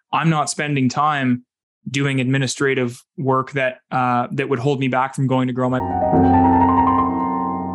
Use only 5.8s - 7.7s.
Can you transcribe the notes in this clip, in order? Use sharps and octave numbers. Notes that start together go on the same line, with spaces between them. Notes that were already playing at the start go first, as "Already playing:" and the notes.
Already playing: F#2 C4 G5 A5 A#5
F#5
D#5
F#2 F#3 A3 C4 F#5
G5
A5
A#5
A5
A#5
C6
A#5
C6
C6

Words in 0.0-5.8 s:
I'm not spending time doing administrative work that uh, that would hold me back from going to grow my